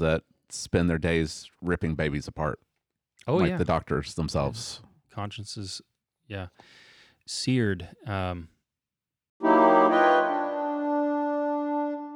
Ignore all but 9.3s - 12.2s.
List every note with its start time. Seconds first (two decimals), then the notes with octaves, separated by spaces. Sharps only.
9.43 F#3 A#3 D#4 E4 G4
9.90 F4 B4 C#5 D#5 G5
10.29 D4